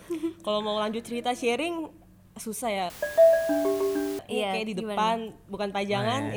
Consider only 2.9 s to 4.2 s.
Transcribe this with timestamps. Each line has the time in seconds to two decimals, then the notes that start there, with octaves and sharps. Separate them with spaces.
3.02 D5
3.18 E5
3.33 D5
3.49 D4
3.65 G4
3.80 G4
3.95 D4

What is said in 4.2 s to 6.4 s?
Ini Iya, kayak di gimana? depan bukan pajangan, Oh, iya.